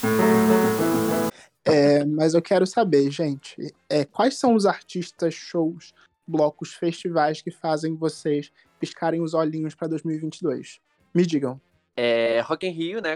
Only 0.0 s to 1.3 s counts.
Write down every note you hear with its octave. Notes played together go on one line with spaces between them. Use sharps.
A2
F#3 A3
A2
F#3 A3
A2
E3 B3 E4
A2
E3 B3 E4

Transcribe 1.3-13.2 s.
É, mas eu quero saber, gente, é, quais são os artistas, shows, blocos, festivais que fazem vocês piscarem os olhinhos para 2022? Me digam. É, Rock in Rio, né?